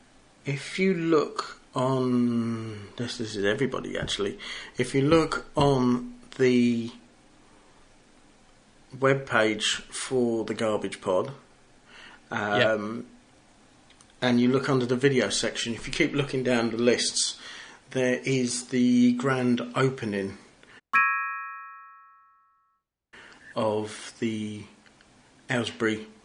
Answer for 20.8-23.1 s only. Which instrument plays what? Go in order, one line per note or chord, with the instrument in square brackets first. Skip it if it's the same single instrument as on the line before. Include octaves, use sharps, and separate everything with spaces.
[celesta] C#6 E6 G#6 A#6 D7 D#7